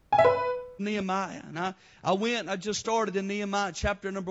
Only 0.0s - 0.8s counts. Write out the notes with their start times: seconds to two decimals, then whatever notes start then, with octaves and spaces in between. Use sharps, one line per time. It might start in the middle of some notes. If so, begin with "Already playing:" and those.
0.12 G#5
0.19 E5
0.25 B4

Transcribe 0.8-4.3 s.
Nehemiah. And I, I went, I just started in Nehemiah chapter number